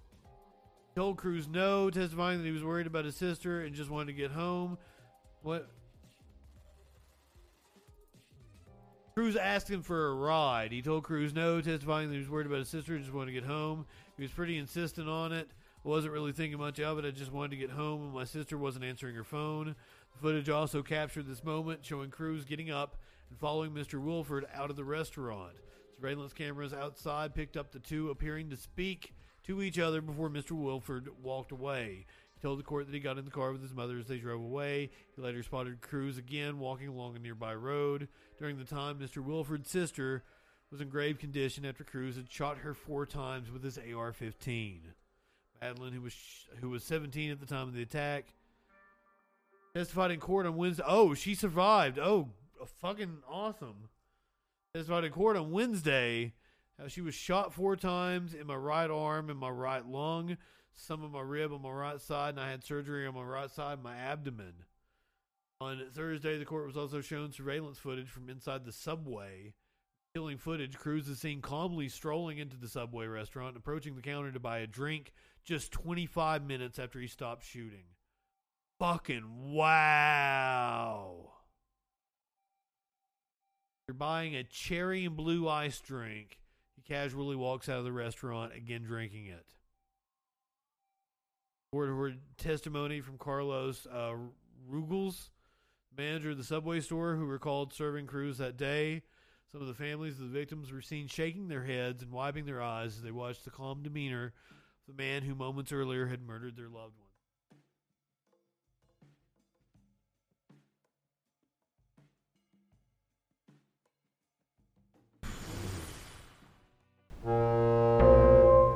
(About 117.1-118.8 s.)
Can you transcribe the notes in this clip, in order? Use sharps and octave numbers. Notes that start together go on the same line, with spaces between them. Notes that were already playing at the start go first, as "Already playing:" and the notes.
A#2
B1 C5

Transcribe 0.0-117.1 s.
Told Cruz no, testifying that he was worried about his sister and just wanted to get home. What? Cruz asked him for a ride. He told Cruz no, testifying that he was worried about his sister, and just wanted to get home. He was pretty insistent on it. I wasn't really thinking much of it. I just wanted to get home, and my sister wasn't answering her phone. Footage also captured this moment, showing Cruz getting up and following Mr. Wilford out of the restaurant. Surveillance cameras outside picked up the two appearing to speak to each other before Mr. Wilford walked away. He told the court that he got in the car with his mother as they drove away. He later spotted Cruz again walking along a nearby road. During the time, Mr. Wilford's sister was in grave condition after Cruz had shot her four times with his AR-15. Madeline, who was who was 17 at the time of the attack, testified in court on Wednesday. Oh, she survived. Oh, fucking awesome. Testified in court on Wednesday how she was shot four times in my right arm and my right lung, some of my rib on my right side, and I had surgery on my right side, my abdomen. On Thursday, the court was also shown surveillance footage from inside the subway. Killing footage, Cruz is seen calmly strolling into the subway restaurant approaching the counter to buy a drink just 25 minutes after he stopped shooting. Fucking wow. You're buying a cherry and blue ice drink. He casually walks out of the restaurant, again drinking it. Word heard testimony from Carlos uh, Ruggles, manager of the Subway store, who recalled serving Cruz that day. Some of the families of the victims were seen shaking their heads and wiping their eyes as they watched the calm demeanor of the man who moments earlier had murdered their loved one.